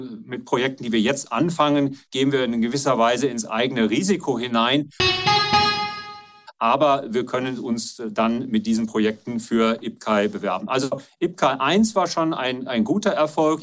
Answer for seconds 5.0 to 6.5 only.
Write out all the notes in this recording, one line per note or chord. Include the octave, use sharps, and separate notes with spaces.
F#4
G#4
G#4